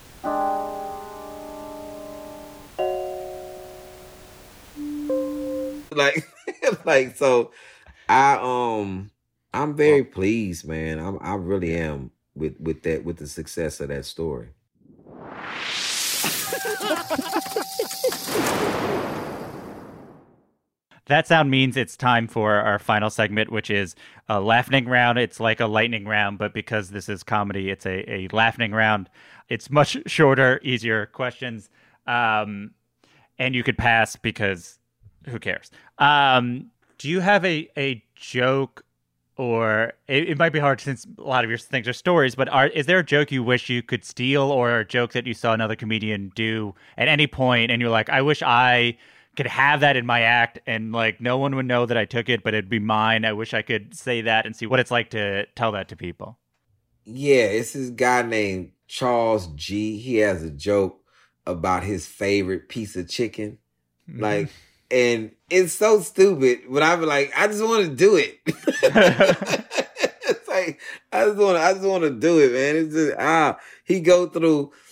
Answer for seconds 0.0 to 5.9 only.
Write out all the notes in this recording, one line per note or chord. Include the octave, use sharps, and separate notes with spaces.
G#3 D4 G4
F#4 C#5 D#5 F5 F#5 F7
D4
C5